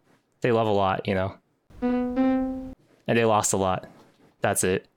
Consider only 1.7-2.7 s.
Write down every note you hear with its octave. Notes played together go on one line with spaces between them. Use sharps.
B3
C4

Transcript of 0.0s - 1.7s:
they love a lot, you know,